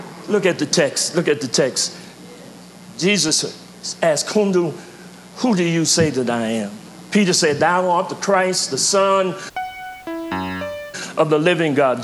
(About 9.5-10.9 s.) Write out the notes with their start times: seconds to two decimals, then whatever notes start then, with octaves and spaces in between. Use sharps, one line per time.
9.56 F#5
10.07 E4
10.31 F#2
10.61 D5